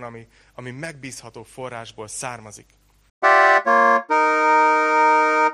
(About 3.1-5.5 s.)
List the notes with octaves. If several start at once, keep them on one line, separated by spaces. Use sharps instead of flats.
F4 G4 D5 E5 F#5
A#3 F4 C#5
D#4 A#4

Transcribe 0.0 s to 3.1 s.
ami, ami megbízható forrásból származik.